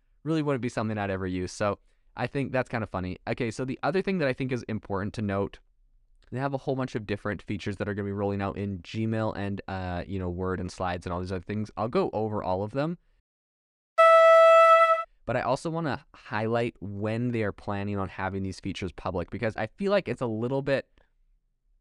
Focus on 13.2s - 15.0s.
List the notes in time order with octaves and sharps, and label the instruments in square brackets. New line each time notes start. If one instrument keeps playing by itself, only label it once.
[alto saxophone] E5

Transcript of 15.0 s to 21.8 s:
but I also want to highlight when they are planning on having these features public because I feel like it's a little bit